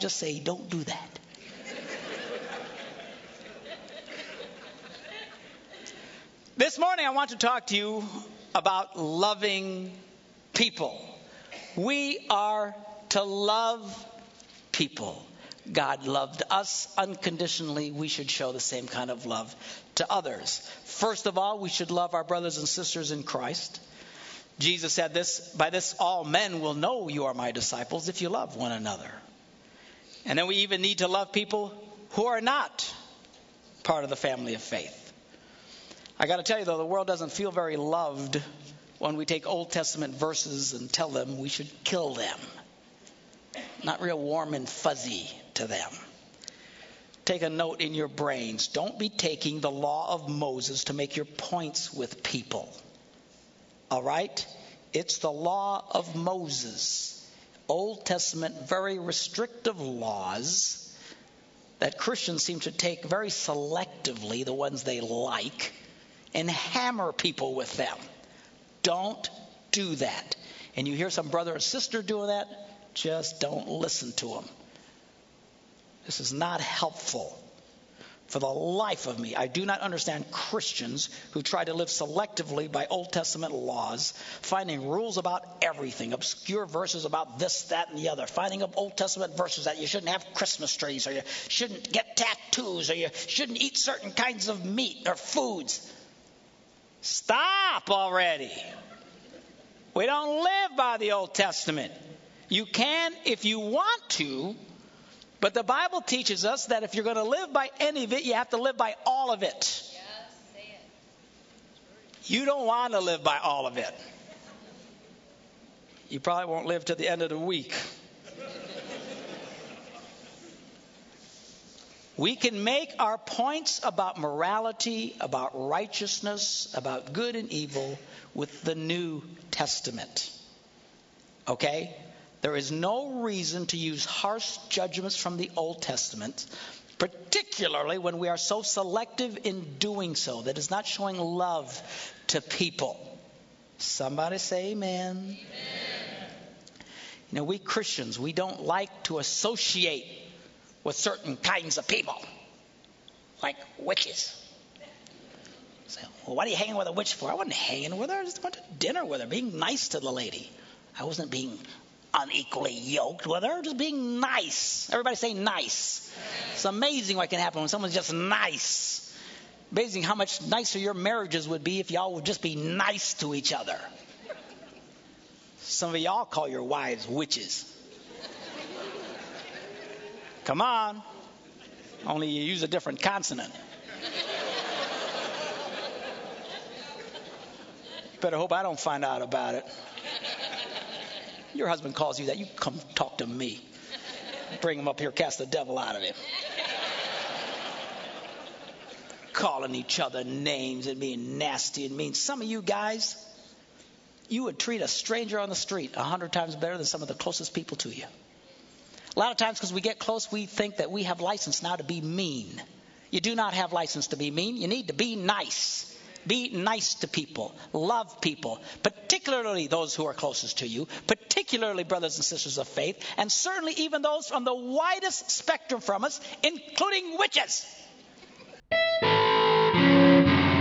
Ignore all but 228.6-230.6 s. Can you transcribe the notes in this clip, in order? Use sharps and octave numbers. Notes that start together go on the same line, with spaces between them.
E5
A4 B4
F3 C#4
F#2 D3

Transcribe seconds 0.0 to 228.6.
just say, don't do that? this morning, I want to talk to you about loving people. We are to love people. God loved us unconditionally. We should show the same kind of love to others. First of all, we should love our brothers and sisters in Christ. Jesus said this, by this all men will know you are my disciples if you love one another. And then we even need to love people who are not part of the family of faith. I got to tell you though, the world doesn't feel very loved when we take Old Testament verses and tell them we should kill them. Not real warm and fuzzy to them. Take a note in your brains. Don't be taking the law of Moses to make your points with people. All right? It's the law of Moses. Old Testament, very restrictive laws that Christians seem to take very selectively, the ones they like, and hammer people with them. Don't do that. And you hear some brother or sister doing that, just don't listen to them. This is not helpful For the life of me, I do not understand Christians who try to live selectively by Old Testament laws, finding rules about everything, obscure verses about this, that, and the other, finding up Old Testament verses that you shouldn't have Christmas trees, or you shouldn't get tattoos, or you shouldn't eat certain kinds of meat or foods. Stop already. We don't live by the Old Testament. You can if you want to, but the Bible teaches us that if you're going to live by any of it, you have to live by all of it. You don't want to live by all of it. You probably won't live to the end of the week. We can make our points about morality, about righteousness, about good and evil with the New Testament. Okay? There is no reason to use harsh judgments from the Old Testament, particularly when we are so selective in doing so that is not showing love to people. Somebody say amen. amen. You know, we Christians, we don't like to associate with certain kinds of people, like witches. So, well, what are you hanging with a witch for? I wasn't hanging with her. I just went to dinner with her, being nice to the lady. I wasn't being unequally yoked with her, just being nice. Everybody say nice. It's amazing what can happen when someone's just nice. Amazing how much nicer your marriages would be if y'all would just be nice to each other. Some of y'all call your wives witches. Come on. Only you use a different consonant. Better hope I don't find out about it. Your husband calls you that. You come talk to me. Bring him up here, cast the devil out of him. Calling each other names and being nasty and mean. Some of you guys, you would treat a stranger on the street a hundred times better than some of the closest people to you. A lot of times, because we get close, we think that we have license now to be mean. You do not have license to be mean. You need to be nice. Be nice to people. Love people, particularly those who are closest to you, particularly brothers and sisters of faith, and certainly even those from the widest spectrum from us, including witches.